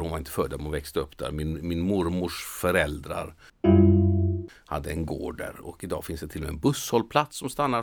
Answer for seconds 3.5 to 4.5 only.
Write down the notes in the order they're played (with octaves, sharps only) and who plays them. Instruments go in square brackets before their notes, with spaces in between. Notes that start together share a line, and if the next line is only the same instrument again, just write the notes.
[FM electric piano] F#2 F#3 G3 E4 F4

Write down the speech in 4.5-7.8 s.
hade en gård där och idag finns det till och med en busshållplats som stannar